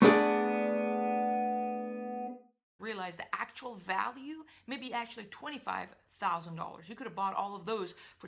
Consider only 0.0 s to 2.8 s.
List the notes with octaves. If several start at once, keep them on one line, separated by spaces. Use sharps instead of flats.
A3 B3 D4 G#4 D5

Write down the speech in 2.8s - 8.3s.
realize the actual value may be actually 25 thousand dollars. You could have bought all of those for